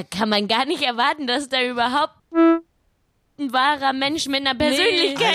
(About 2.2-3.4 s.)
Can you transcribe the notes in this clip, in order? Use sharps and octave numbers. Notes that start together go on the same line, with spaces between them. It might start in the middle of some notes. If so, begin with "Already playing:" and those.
E4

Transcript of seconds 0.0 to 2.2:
kann man gar nicht erwarten, dass da überhaupt